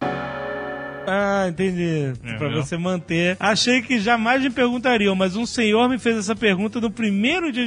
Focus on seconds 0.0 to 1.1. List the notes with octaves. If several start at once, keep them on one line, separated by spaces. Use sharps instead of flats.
D2 C#3 F#3 B3 D5